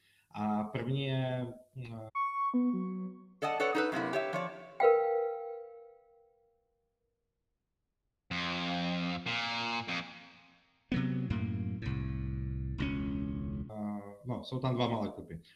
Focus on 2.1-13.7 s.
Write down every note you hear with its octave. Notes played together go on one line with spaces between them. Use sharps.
C#6
B3
F#3
A4 D5 D#5 F#5 A5
A4 B4 C#5 D5 F#5
D#4 A4 B4
F#2 C3 A#3 E4
G4 C#5 E5
F3 C#5 D5
A#4 B4 F5 G5
F2
A#2
F2
C3 F#3 B3
F#2 A2 A#3
C2 A2
E1 C#2 C#4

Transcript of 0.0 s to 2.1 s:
A první je,